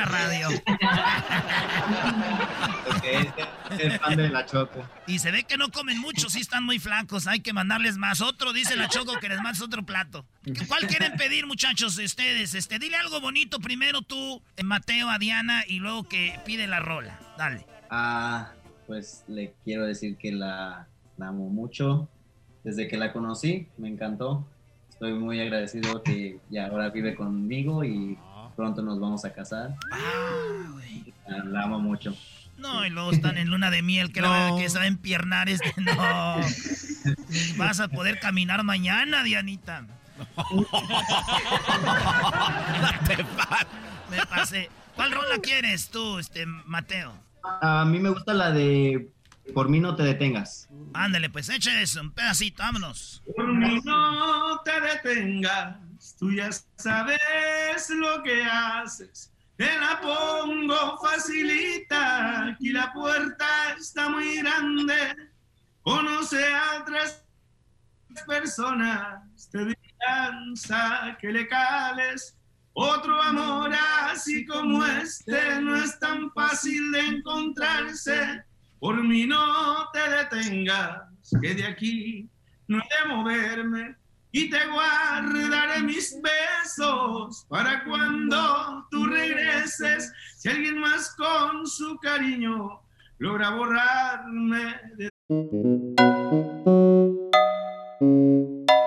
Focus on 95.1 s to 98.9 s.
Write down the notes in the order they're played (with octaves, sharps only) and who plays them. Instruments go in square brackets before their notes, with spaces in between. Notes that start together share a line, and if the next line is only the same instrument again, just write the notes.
[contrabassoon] D#3
G#2
B2
[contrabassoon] B2 [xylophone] C#5 F#5 B5 F#6
[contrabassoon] D#3
F#3
[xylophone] D#5 F#5 D#6
[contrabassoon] C#3
[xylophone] D#5 F#5 B5